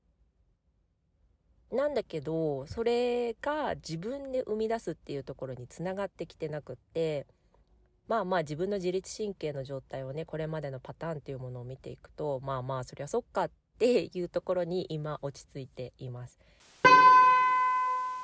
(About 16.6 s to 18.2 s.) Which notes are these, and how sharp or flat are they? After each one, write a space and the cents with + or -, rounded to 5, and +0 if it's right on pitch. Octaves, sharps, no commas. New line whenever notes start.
B4 +45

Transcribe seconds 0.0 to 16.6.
なんだけど、それが自分で生み出すっていうところにつながってきてなくって、まあまあ自分の自律神経の状態をね、これまでのパターンっていうものを見ていくと、まあまあそりゃそっかっていうところに今落ち着いています。